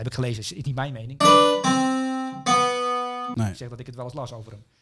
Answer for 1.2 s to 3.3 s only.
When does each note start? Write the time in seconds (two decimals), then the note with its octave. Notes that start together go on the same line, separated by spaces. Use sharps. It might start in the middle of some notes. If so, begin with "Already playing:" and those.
1.21 D4 B4
1.64 C4
2.46 B3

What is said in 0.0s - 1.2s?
Heb ik gelezen. Is niet mijn mening.